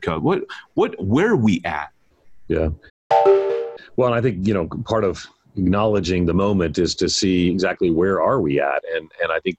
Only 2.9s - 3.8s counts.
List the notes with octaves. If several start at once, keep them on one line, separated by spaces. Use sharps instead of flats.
A#4 D5 E5 G5 A5
G4
A#4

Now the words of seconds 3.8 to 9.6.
Well, I think, you know, part of acknowledging the moment is to see exactly where are we at, and and I think